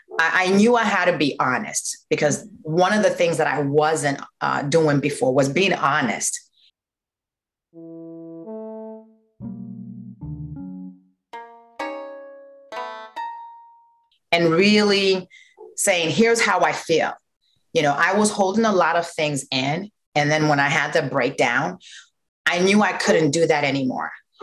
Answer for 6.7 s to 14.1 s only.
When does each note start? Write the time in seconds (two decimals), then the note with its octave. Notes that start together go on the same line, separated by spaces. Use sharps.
7.75 E3
8.45 A3
9.40 B2 F#3 G3 A#3
10.21 D2 C3 D#3 D4
10.56 F#3 C#4
11.33 A#3
11.79 C#4 D#4 G4 C#5
12.72 A3 B3
13.16 A5 A#5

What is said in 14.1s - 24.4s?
and really saying here's how i feel you know, I was holding a lot of things in. And then when I had to break down, I knew I couldn't do that anymore.